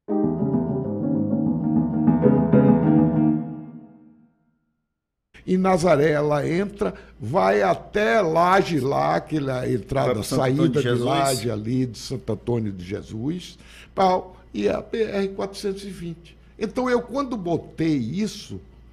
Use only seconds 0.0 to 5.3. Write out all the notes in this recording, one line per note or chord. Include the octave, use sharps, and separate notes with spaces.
G#3 D#4 G4
E2
C#3 G3
E2
C#3 G3
G#2
D#3 A#3 C#4
G#2
D#3 A#3 C#4
E2
D#3 A#3
E2
D#3 A#3
E2
C#3 G#3 B3
E2
C#3 G#3 B3
E2
D#3 A#3
E2
D#3 A#3